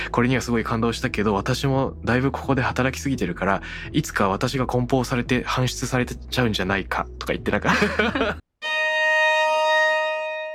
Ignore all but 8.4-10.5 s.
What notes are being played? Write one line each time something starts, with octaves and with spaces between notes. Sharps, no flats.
D#5 A#5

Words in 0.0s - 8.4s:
これにはすごい感動したけど、私もだいぶここで働きすぎてるから、いつか私が梱包されて搬出されてちゃうんじゃないかとか言ってなんか